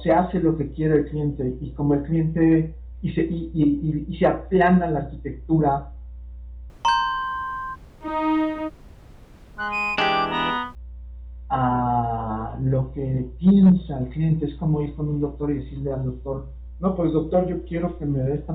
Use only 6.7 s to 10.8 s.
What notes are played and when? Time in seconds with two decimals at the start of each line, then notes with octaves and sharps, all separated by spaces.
6.85 A#5 C6 G6
8.05 D#4
9.58 G#3 F#6
9.72 D#7
9.98 E3 G#3 D4 G4 G5 D6
10.31 B3 A#5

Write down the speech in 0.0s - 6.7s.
se hace lo que quiere el cliente y como el cliente y se, y, se aplana la arquitectura